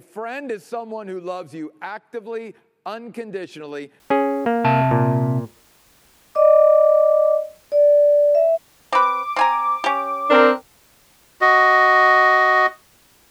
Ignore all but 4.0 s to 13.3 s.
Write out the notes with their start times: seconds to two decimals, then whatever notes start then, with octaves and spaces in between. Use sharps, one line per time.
4.10 C#4 G#4
4.46 A#3
4.64 C3 E5 A5
4.91 A#2
6.35 D5 D#5 D6
7.72 D5
8.35 E5
8.92 C4 B4 D6
9.36 C4 G#5 A#5
9.84 C#4 G4
10.29 C4 D4 A#4
11.41 F#4 D#5